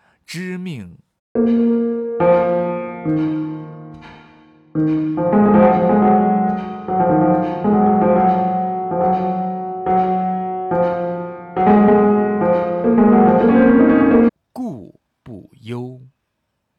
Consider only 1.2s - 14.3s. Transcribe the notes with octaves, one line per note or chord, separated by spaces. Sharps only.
A#3
F3
D#3
D#3
F3
G#3
G#3
F3
F#3
F3
G#3
F#3
F#3
F3
D#3
F3
G#3
F#3
F#3
F3
F#3
F3
F#3
F#3
F3
F#3
G#3
G#3
G#3
F3
A#3
G#3
F#3
F3
A#3
C#4
C4
C#4
D#4
C#4
C#4
A#3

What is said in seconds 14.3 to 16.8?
故不忧。